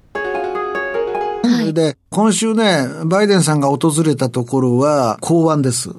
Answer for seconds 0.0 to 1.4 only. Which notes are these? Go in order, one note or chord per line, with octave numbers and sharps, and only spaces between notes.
G#4 C#5
F#4
F4 G#5
F#4
G#4
C#5
G#4 A#4
F#4
G#5
G#4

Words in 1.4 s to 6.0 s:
はい、で、今週ね、バイデンさんが訪れたところは港湾です。